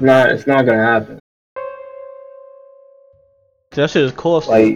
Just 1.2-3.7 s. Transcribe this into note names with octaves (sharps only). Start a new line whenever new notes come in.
C5 C#5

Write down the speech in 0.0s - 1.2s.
Nah, it's not gonna happen.